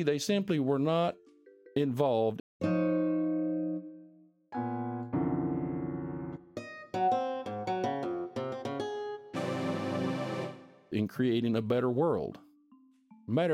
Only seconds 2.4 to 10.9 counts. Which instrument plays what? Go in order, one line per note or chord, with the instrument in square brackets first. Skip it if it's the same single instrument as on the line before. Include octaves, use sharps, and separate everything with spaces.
[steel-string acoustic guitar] F3 D#4 C5 C#5
[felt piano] A#2 B3 G#5
C2 F#2 D3 E3 F3
[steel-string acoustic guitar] D#5
F#3
C4
G#2
F#3
C#3
F2
C3
C4
C#3
G#4
[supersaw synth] G#2 C3 E3 F#3 C4 D5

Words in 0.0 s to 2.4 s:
they simply were not involved